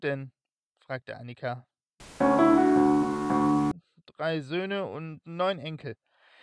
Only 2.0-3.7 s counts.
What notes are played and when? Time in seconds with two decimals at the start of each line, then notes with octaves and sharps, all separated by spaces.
2.20 D2 C#4
2.39 E4
2.48 D3
2.58 F#4
2.75 D2
3.03 D3
3.30 D2